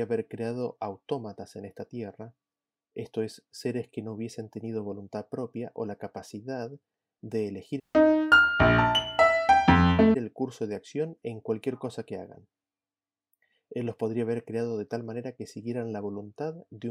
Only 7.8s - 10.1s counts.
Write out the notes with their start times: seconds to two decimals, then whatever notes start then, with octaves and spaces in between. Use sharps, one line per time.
7.95 D#4
8.32 F6
8.60 A#1
8.78 A5
8.95 F#7
9.19 E5
9.49 G5
9.68 F2
9.99 A3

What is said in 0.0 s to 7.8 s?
haber creado autómatas en esta tierra, esto es, seres que no hubiesen tenido voluntad propia o la capacidad de elegir